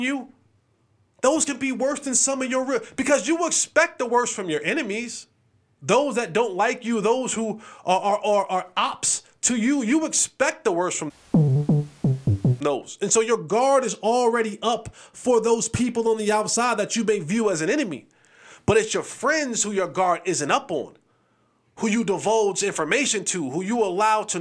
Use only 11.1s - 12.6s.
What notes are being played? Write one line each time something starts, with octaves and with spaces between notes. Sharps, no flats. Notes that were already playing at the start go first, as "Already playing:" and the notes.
D#3
D3
C3
D3
D3
C3
G2
B2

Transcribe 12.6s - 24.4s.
those. And so your guard is already up for those people on the outside that you may view as an enemy. But it's your friends who your guard isn't up on, who you divulge information to, who you allow to